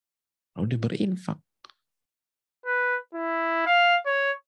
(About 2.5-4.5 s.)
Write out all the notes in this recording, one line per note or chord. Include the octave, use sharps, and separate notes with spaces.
B4
E4
F5
C#5